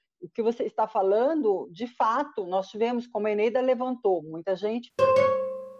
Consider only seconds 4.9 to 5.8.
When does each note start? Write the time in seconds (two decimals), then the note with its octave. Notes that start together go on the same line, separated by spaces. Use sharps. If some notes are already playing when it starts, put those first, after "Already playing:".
4.99 C5
5.16 C#5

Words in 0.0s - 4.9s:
o que você está falando, de fato, nós tivemos, como a Eneida levantou, muita gente